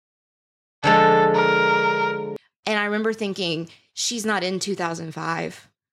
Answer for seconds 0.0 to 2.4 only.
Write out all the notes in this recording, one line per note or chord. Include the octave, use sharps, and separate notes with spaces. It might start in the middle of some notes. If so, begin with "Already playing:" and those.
D3 F3 G#3 A4
A#4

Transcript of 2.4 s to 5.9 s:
And I remember thinking, she's not in 2005